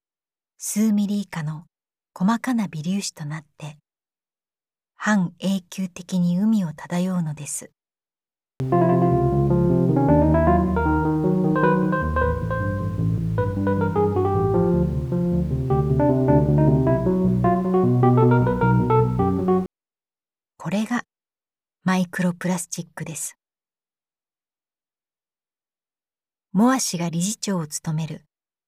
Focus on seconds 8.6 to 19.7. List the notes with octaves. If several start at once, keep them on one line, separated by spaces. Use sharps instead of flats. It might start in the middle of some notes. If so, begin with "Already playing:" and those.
Already playing: C3
F3 F4
E4
F4
C3
F4
C#2
C#2
F3
C3
D#3
C#4
D#2 D4
D#4
D#2
E4
F#3 F4
D#2
A#4
D#3
D#3
F#3
D#3
C5
F#3 B4
D#3
C5
D#2
C5
A1 B4
A1
C5
G2
A1
A1
A1
G2 B4
G2
B4
E3 A#4
G2 G#4
G2 F#4
G4
A1
F3
D2
C3
F3
D2
C3
D2 G4
C3
D4
C3
D2 D4
D2
D#4
C3
B1 E4
F#3
B1
F#3 F4
F#3
F#4
B2
B2 G4
A4
B2
A#4
B1
B4
B1 A#4
B2
A4
B1
F#2 G4
F#3
F#4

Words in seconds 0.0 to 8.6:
数ミリ以下の細かな微粒子となって、半永久的に海を漂うのです。